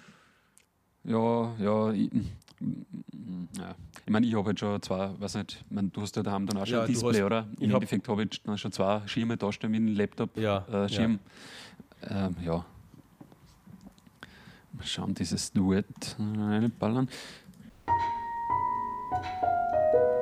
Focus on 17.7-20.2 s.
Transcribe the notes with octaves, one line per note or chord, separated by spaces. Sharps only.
A#5
B5
F#5
F5
D#5
B4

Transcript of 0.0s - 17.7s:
ja, ja, ich, ja. ich meine, ich habe halt schon zwei, weiß nicht, ich mein, du hast ja daheim dann auch schon Ja, ein Display, hast- oder? Im hab- Endeffekt habe ich dann schon zwei Schirme da stehen mit einem Laptop. Ja, Äh. Ähm, ja. Mal schauen, dieses Duett äh, reinballern.